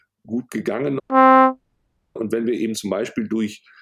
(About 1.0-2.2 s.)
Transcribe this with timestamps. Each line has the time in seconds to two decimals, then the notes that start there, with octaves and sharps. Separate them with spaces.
1.13 C4